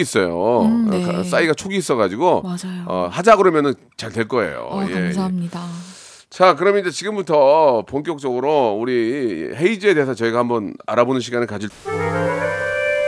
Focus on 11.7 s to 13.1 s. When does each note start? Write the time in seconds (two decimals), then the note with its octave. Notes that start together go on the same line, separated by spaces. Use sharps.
11.85 G2 E3 G4 A4
11.98 G#4 A#4
12.13 A#4 C5
12.27 B4 C#5
12.40 C5 D5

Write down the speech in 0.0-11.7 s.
있어요. 음, 네. 어, 가- 싸이가 촉이 있어가지고 맞아요. 어, 하자 그러면은 잘될 거예요. 어, 예, 예. 감사합니다. 자, 그럼 이제 지금부터 본격적으로 우리 헤이즈에 대해서 저희가 한번 알아보는 시간을 가질